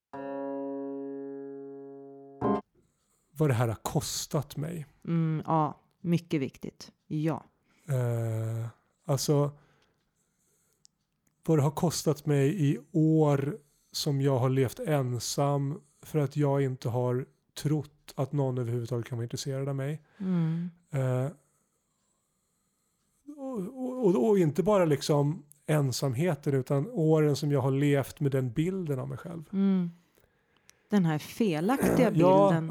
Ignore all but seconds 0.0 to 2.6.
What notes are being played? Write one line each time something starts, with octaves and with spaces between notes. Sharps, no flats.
C#3
C#2 D3 G3 G#3 C6